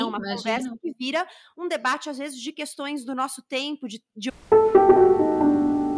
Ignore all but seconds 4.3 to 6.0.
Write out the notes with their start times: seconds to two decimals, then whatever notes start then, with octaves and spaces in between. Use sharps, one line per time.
4.52 A4
4.75 G4
4.89 G4
4.96 F#4
5.19 D#4
5.41 D4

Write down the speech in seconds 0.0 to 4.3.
Uma conversa que vira um debate, às vezes, de questões do nosso tempo, de, de